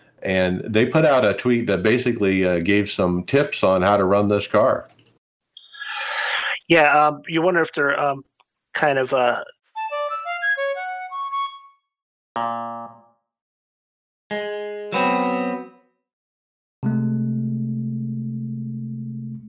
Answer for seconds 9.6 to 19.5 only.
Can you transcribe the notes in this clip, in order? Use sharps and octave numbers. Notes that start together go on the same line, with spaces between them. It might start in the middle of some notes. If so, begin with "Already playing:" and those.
A5
D5
E6
F5
G#6
C#5
F#5
C#6
C#6
A#2
G#3
F#3 B3 C4
C3 G#3 A3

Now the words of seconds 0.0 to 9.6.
And they put out a tweet that basically uh, gave some tips on how to run this car. Yeah, um, you wonder if they're um, kind of uh,